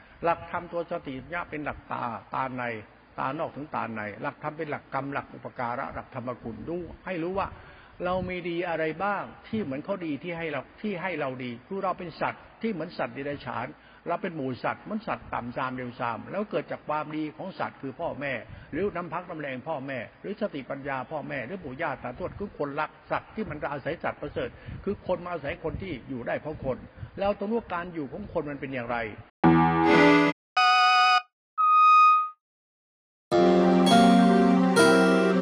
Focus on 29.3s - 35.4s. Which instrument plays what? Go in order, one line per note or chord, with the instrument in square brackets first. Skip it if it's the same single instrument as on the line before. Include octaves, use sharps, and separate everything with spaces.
[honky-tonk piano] E2
[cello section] E3 D4 G#4
[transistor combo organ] F#5 D#6
[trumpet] D#6
[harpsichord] F2 [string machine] F#3 C4 G4
[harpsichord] A#3 C#5
E4 A#4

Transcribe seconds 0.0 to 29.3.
หลักธรรมตัวสติญาเป็นหลักตาตาในตานอกถึงตาใน หลักธรรมเป็นหลักกรรมหลักอุปการะหลักธรรมกุลดูให้รู้ว่าเรามีดีอะไรบ้างที่เหมือนเขาดีที่ให้เราที่ให้เราดีคือเราเป็นสัตว์ที่เหมือนสัตว์ดิเรกชันเราเป็นหมูสัตว์มันสัตว์ต่ำซามเร็วซาม แล้วเกิดจากความดีของสัตว์คือพ่อแม่หรือน้ำพักน้ำแรงพ่อแม่ หรือสติปัญญาพ่อแม่ หรือปู่ย่าตาทวดคือคนรักสัตว์ที่มันอาศัยสัตว์ประเสริฐคือคนมาอาศัยคนที่อยู่ได้เพราะคนแล้วตรงนู้การอยู่ของคนมันเป็นอย่างไร